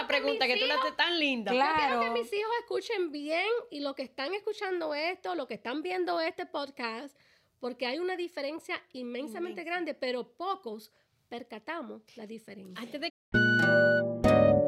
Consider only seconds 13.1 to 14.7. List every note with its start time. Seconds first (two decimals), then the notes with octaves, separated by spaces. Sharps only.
13.34 A#2 G#3 F#6
13.59 E3 G3
14.24 D2 G#2 D3 F#3 B3 D#5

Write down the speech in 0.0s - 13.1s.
que pregunta que tú la haces tan linda. Claro. Yo quiero que mis hijos escuchen bien y lo que están escuchando esto, lo que están viendo este podcast, porque hay una diferencia inmensamente grande, pero pocos percatamos la diferencia. Antes de